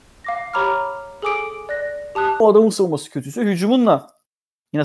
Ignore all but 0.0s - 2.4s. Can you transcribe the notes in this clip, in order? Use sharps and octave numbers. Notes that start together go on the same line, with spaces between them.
F5 D6 A#6
G4 C#5 A#5 B5 D6 F6
G#4 A4 G#5 D6 D#6 D7
D5 F#6 A#6
G4 A5 D#6 F#6